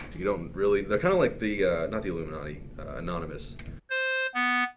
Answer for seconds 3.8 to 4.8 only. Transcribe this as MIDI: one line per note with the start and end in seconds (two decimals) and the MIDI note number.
3.90 4.27 72
4.34 4.64 59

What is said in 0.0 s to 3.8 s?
You don't really. They're kind of like the uh, not the Illuminati, uh, Anonymous.